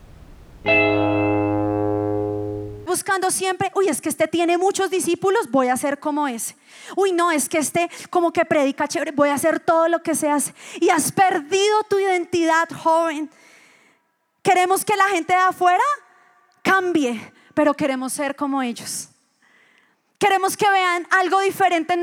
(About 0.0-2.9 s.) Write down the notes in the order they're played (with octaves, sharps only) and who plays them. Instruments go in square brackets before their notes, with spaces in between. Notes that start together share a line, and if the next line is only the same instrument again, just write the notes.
[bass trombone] G#2 [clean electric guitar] G#4 E5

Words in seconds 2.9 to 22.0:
buscando siempre, uy, es que este tiene muchos discípulos, voy a ser como ese. Uy, no, es que este como que predica chévere, voy a hacer todo lo que se hace. Y has perdido tu identidad, joven. Queremos que la gente de afuera cambie, pero queremos ser como ellos. Queremos que vean algo diferente en